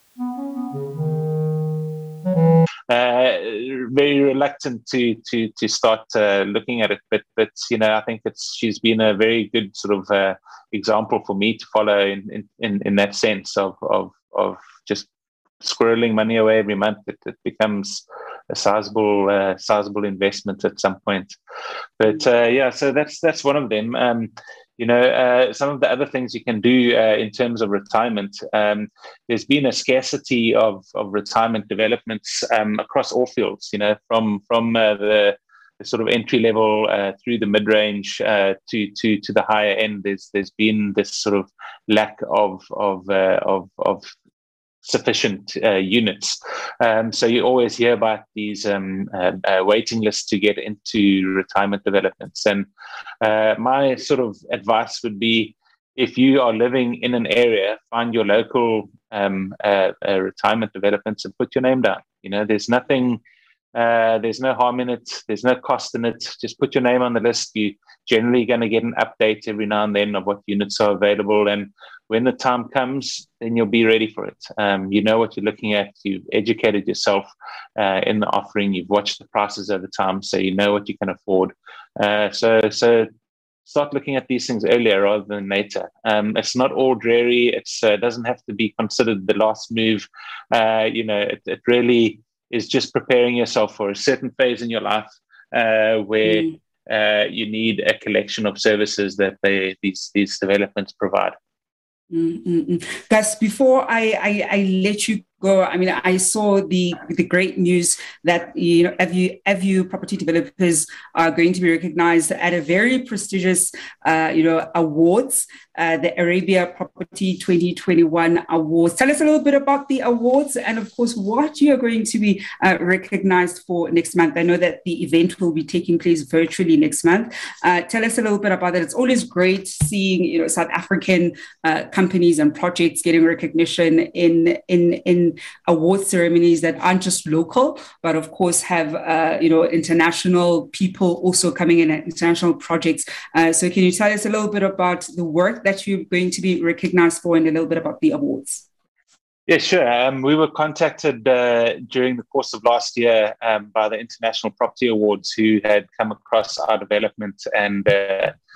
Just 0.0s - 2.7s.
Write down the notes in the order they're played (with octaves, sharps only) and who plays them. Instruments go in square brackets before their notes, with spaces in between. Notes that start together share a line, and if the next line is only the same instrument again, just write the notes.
[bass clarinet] B3
C#4
B3
C#3
D#3
F#3
E3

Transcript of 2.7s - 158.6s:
uh, very reluctant to to to start uh, looking at it. But but you know, I think it's she's been a very good sort of uh, example for me to follow in in in that sense of of of just squirreling money away every month. It, it becomes a sizable uh, sizable investment at some point. But uh, yeah, so that's that's one of them. Um, you know, uh, some of the other things you can do uh, in terms of retirement. Um, there's been a scarcity of, of retirement developments um, across all fields. You know, from from uh, the, the, sort of entry level uh, through the mid range uh, to to to the higher end. There's there's been this sort of lack of of uh, of of sufficient uh, units. Um, so you always hear about these um, uh, uh, waiting lists to get into retirement developments. And uh, my sort of advice would be if you are living in an area, find your local um, uh, uh, retirement developments and put your name down. You know, there's nothing. There's no harm in it. There's no cost in it. Just put your name on the list. You generally going to get an update every now and then of what units are available. And when the time comes, then you'll be ready for it. Um, you know what you're looking at. You've educated yourself uh, in the offering. You've watched the prices over time, so you know what you can afford. Uh, so, so start looking at these things earlier rather than later. Um, it's not all dreary. It uh, doesn't have to be considered the last move. Uh, you know, it, it, really is just preparing yourself for a certain phase in your life uh, where. Mm. Uh, you need a collection of services that they, these these developments provide. Mm-mm-mm. Gus, before I, I, I, let you go, I mean, I saw the the great news that you know Aviu, Aviu property developers are going to be recognized at a very prestigious, uh, you know, awards, uh, the Arabia Property 2021 Awards. Tell us a little bit about the awards and, of course, what you are going to be uh, recognized for next month. I know that the event will be taking place virtually next month. Uh, tell us a little bit about that. It's always great seeing, you know, South African uh, companies and projects getting recognition in in in award ceremonies that aren't just local, but of course have uh, you know international people also coming in at international projects. Uh, so can you tell us a little bit about the work that you're going to be recognized for, and a little bit about the awards? Yeah, sure. Um, we were contacted uh, during the course of last year um, by the International Property Awards, who had come across our development and uh,